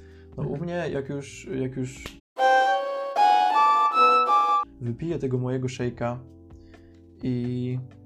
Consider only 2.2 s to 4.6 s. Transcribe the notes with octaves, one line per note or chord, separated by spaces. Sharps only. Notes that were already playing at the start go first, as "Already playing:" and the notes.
C5 G5
C#5
F#5 G#5
A5 D6
B3 E6
G#5 D6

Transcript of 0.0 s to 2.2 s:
No u Mhm. mnie, jak już, jak już